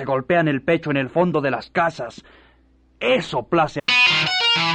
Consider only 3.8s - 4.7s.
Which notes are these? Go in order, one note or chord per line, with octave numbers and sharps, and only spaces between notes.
B3
D#3 F4
F#5
A#4
E3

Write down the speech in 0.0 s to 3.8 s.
golpean el pecho en el fondo de las casas, eso place